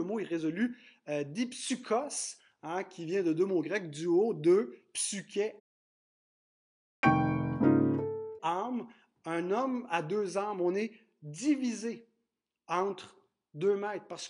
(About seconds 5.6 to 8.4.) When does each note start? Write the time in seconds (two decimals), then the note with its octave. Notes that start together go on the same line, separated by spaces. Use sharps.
7.03 F1 D#3 G5 C#6 G6 D7
7.60 G#2 C#3 A#3 C#4 D#4 F4
7.99 A4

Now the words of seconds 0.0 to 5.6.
mot irrésolu, dipsukos, hein, qui vient de deux mots grecs, duo, deux, psyché,